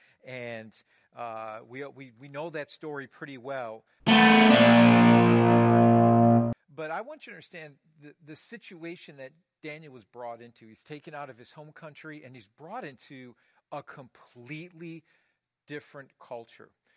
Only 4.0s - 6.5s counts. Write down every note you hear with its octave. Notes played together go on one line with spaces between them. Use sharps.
A3 B3
A#2 D4